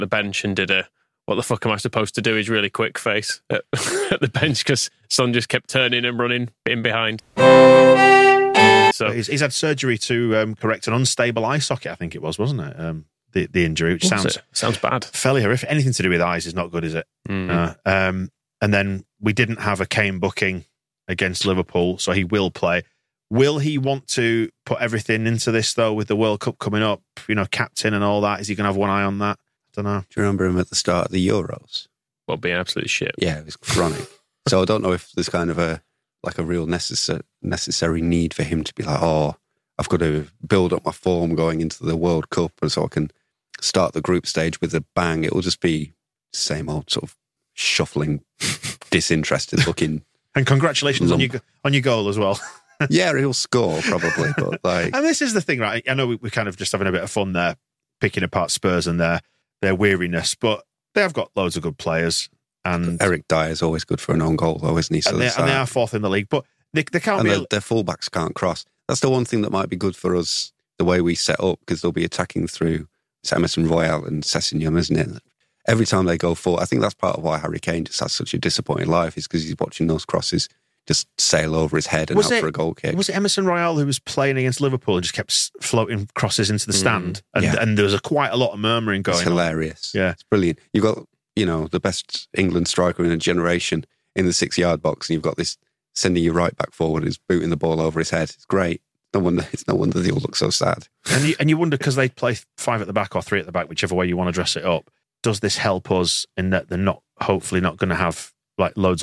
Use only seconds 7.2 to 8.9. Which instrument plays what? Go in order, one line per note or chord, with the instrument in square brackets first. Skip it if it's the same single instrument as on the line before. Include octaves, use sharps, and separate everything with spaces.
[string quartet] C3 E3 G3 C5
G4
A2 G3 A4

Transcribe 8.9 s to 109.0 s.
So He's, he's had surgery to um, correct an unstable eye socket, I think it was, wasn't it? Um, the, the injury, which sounds it? sounds bad. fairly horrific. Anything to do with eyes is not good, is it? Mm. Uh, um, and then we didn't have a Kane booking against Liverpool, so he will play. Will he want to put everything into this though, with the World Cup coming up? You know, captain and all that. Is he going to have one eye on that? I don't know. do you remember him at the start of the Euros? Well, being absolute shit. Yeah, it was chronic. so I don't know if there's kind of a like a real necessary necessary need for him to be like, oh, I've got to build up my form going into the World Cup, and so I can start the group stage with a bang. It will just be same old sort of shuffling, disinterested looking. And congratulations on your on your goal as well. yeah, he'll score probably, but like, And this is the thing, right? I know we, we're kind of just having a bit of fun there, picking apart Spurs and their their weariness, but they have got loads of good players, and Eric Dier is always good for an own goal, though, isn't he? So and, they, and they are fourth in the league. But they, they can't and be. their, their fullbacks can't cross. That's the one thing that might be good for us, the way we set up, because they'll be attacking through it's Emerson Royal and Sessegnon, isn't it? Every time they go forward, I think that's part of why Harry Kane just has such a disappointing life, is because he's watching those crosses just sail over his head and Was out it- for a goal kick. Was it Emerson Royal who was playing against Liverpool and just kept floating crosses into the stand? And, Mm. yeah. and there was a, quite a lot of murmuring it's going on. hilarious. Yeah. It's brilliant. You've got, you know, the best England striker in a generation in the six yard box, and you've got this sending you right back forward, He's booting the ball over his head. It's great. No wonder it's no wonder they all look so sad. And you, and you wonder because they play five at the back or three at the back, whichever way you want to dress it up. Does this help us in that they're not hopefully not going to have like loads